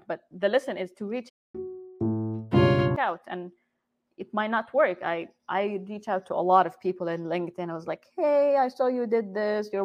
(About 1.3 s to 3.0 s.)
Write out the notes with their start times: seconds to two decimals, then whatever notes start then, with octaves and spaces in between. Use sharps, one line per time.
1.54 F#4
2.01 A2
2.52 C#2 G2 B2 F4 C#5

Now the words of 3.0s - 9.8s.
out and it might not work. I I reach out to a lot of people in LinkedIn. I was like, hey, I saw you did this. You're